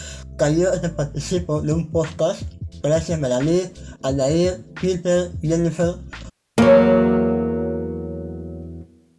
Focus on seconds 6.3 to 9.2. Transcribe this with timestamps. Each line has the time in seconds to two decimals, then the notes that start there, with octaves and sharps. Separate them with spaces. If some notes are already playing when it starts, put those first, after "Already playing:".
6.58 E2 F#3 A#3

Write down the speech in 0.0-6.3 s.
que yo este participo de un podcast. Gracias Melanie, Anair, Peter, Jennifer.